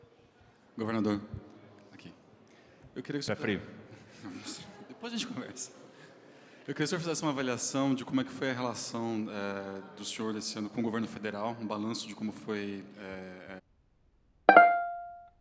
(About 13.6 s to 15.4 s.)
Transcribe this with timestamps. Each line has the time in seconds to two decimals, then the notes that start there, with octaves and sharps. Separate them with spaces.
14.49 G5
14.56 F5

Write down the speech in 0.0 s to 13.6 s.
Governador, aqui. Eu queria que o senhor... É frio. Depois a gente conversa. Eu queria que o senhor fizesse uma avaliação de como é que foi a relação é, do senhor esse ano com o governo federal, um balanço de como foi é,